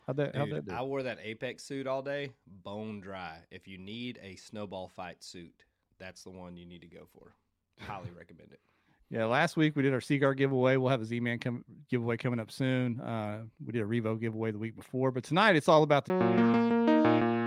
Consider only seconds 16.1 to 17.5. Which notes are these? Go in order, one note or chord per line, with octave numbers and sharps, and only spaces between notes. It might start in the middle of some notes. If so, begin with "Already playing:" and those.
Already playing: F#3
A#2
A#3
A#3
A#3
D#4
A#2
A#2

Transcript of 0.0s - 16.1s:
How'd that? How'd that do? I wore that Apex suit all day, bone dry. If you need a snowball fight suit, that's the one you need to go for. Highly recommend it. Yeah, last week we did our Seaguar giveaway. We'll have a Z-Man come, giveaway coming up soon. Uh, we did a Revo giveaway the week before, but tonight it's all about the